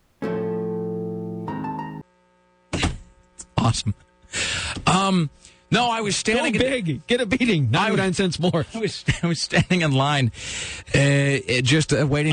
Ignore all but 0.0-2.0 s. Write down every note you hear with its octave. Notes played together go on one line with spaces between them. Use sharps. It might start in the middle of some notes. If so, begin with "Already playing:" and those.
A2 F3 A3 C#4
D#2 D#3 G#3 C4 A#5
A5
A#5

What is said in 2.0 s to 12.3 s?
it's Awesome. Um, no, I was Go standing. big. Get a beating. 99 cents more. I was I was standing in line, uh, uh, just uh, waiting.